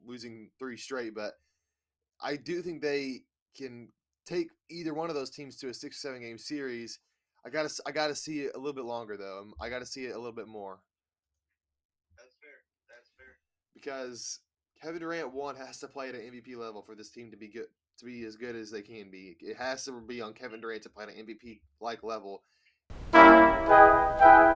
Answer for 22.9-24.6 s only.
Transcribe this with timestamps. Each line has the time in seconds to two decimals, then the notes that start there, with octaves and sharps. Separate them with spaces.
23.14 G3 A#3 C#4 E4
23.67 E4 G#4 B4 D#5 G5
24.20 E4 G#4 B4 E5 G5